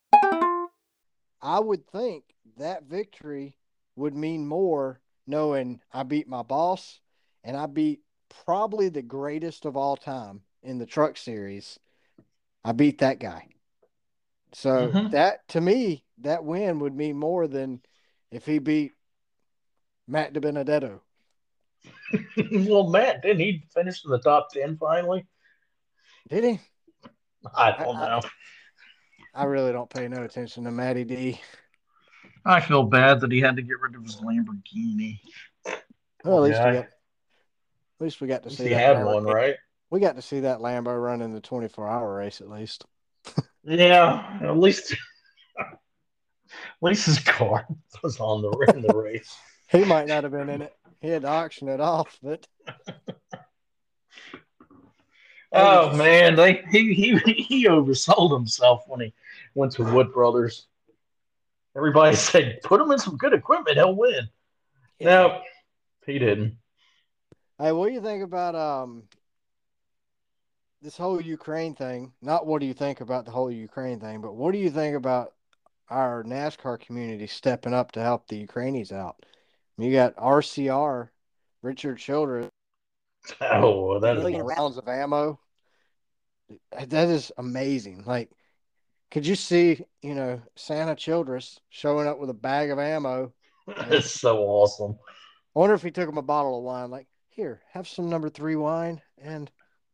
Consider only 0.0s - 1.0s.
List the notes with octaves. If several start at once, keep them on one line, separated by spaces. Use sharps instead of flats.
G#5
G4
E4
F4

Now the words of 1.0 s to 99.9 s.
I would think that victory would mean more knowing I beat my boss and I beat probably the greatest of all time in the truck series. I beat that guy. So Mhm. that to me, that win would mean more than if he beat Matt DiBenedetto. well, Matt, didn't he finish in the top 10 finally? Did he? I don't I- know. I really don't pay no attention to Matty D. I feel bad that he had to get rid of his Lamborghini. Well, at least Yeah. we got, at least we got to see he had one, right? We got to see that Lambo run in the 24 hour race at least. Yeah, at least at least his car was on the in the race. He might not have been in it. He had to auction it off, but Oh man, they he he he oversold himself when he went to Wood Brothers. Everybody said, "Put him in some good equipment, he'll win." No, he didn't. Hey, what do you think about um this whole Ukraine thing? Not what do you think about the whole Ukraine thing, but what do you think about our NASCAR community stepping up to help the Ukrainians out? You got RCR, Richard Childress, Oh, well, that million is rounds of ammo. That is amazing. Like, could you see, you know, Santa Childress showing up with a bag of ammo? that's so awesome. I wonder if he took him a bottle of wine. Like, here, have some number three wine and